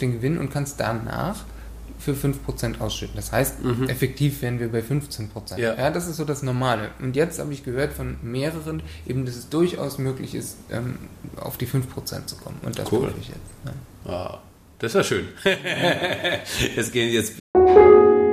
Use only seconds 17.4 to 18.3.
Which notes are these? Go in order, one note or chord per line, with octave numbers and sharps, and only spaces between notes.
F#4
G#4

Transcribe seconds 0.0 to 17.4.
den Gewinn und kannst danach für 5% ausschütten. Das heißt, mhm. effektiv wären wir bei 15%. Ja. ja, das ist so das Normale. Und jetzt habe ich gehört von mehreren, eben, dass es durchaus möglich ist, ähm, auf die 5% zu kommen. Und das cool. ich jetzt. Ja. Ah. Das ja schön. jetzt, gehen, jetzt,